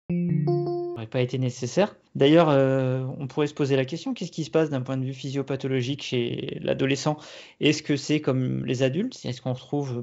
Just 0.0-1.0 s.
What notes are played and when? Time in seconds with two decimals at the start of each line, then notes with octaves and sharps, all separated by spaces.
0.10 F3
0.29 D3
0.47 F4
0.66 F4